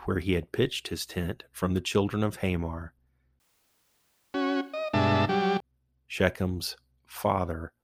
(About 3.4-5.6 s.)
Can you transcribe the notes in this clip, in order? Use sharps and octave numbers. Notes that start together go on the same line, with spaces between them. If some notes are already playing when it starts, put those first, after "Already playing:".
C#4 F#4
D#5
G2 B2 G#3 D4 E5 A5
F#3 G3 G4